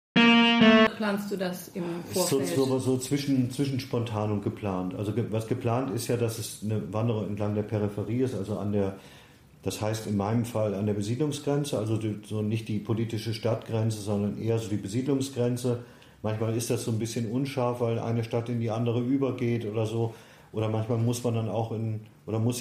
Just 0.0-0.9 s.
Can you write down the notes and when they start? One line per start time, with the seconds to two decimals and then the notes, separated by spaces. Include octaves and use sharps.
0.17 A#3
0.61 A3